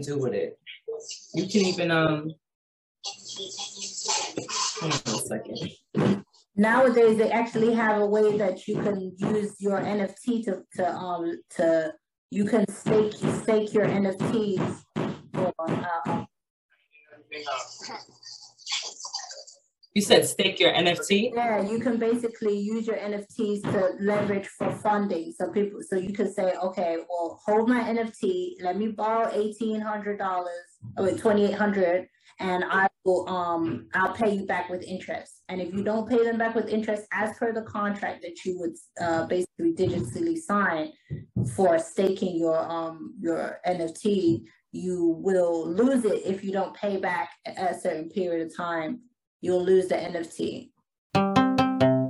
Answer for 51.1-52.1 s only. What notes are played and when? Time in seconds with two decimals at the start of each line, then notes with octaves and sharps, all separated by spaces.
51.15 G3
51.36 C4
51.58 C4
51.81 C3